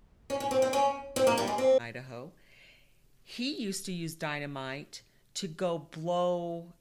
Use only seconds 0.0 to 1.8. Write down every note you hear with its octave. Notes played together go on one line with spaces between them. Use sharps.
C#4
C#4
C4
C4
C#4
C4
A#3
G3
G#3
C4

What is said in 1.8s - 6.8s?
Idaho. He used to use dynamite to go blow